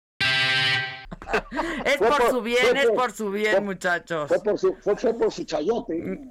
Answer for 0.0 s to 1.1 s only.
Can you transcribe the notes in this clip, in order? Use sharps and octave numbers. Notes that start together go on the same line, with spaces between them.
G4 E5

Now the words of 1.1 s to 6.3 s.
Es Fue por por- su bien, fue es por- por su bien, fue- muchachos. Fue por su, fue, fue por su chayote.